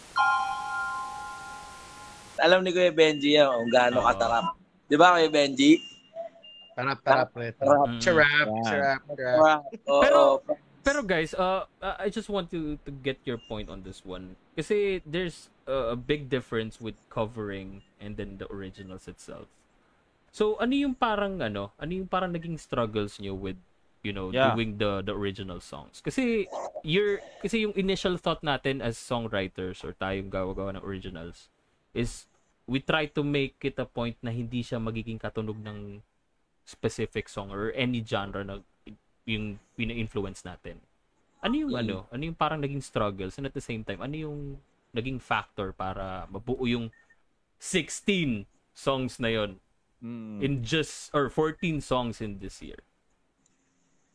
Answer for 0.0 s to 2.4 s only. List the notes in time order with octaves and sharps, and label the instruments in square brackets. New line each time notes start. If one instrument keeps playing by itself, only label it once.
[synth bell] G5 G#5 C6 F6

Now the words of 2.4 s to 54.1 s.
Alam ni Kuya Benji yan, kung gaano katarap. Di ba, Kuya Benji? Tarap, tarap. Tarap. Mm. Charap, charap. Wow. Oo. Pero- Pero guys, uh, I just want to to get your point on this one. Kasi there's uh, a big difference with covering and then the originals itself. So, ano yung parang ano, ano yung parang naging struggles niyo with you know, Yeah. doing the the original songs. Kasi your kasi yung initial thought natin as songwriters or tayong gawa-gawa ng originals is we try to make it a point na hindi siya magiging katunog ng specific song or any genre na yung pina-influence natin. Ano yung Mm. ano? Ano yung parang naging struggles and at the same time, ano yung naging factor para mabuo yung 16 songs na yon Mm. in just or 14 songs in this year.